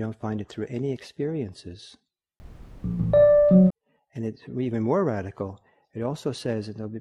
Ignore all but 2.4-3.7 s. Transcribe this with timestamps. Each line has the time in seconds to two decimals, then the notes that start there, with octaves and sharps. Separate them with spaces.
2.84 A#1
3.00 A1
3.13 D5
3.51 F#3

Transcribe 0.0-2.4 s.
don't find it through any experiences.